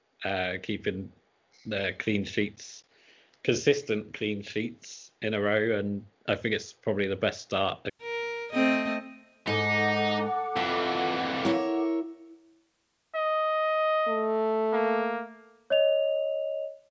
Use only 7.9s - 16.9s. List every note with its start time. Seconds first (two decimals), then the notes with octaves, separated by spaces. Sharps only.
8.02 A#4
8.52 A3 C4 D#5
9.47 G#2 D#4 A4 F#5 D6
10.56 F2 E3 F4
11.45 E4 A#4 C#5
13.15 D#5
14.08 A3
14.73 A#3
15.70 C#5 D#5 F7